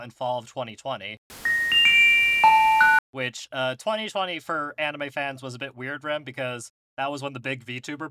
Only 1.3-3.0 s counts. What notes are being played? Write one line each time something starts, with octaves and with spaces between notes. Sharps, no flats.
A#6
F7
D7
A5
F#6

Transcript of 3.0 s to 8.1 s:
which uh, 2020 for anime fans was a bit weird, Rem, because that was when the big VTuber